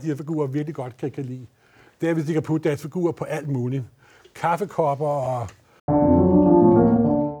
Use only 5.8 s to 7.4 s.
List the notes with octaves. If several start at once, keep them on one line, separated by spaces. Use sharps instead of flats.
D3
F2
F#3
D4
F3
A2
A#3
A#3
D3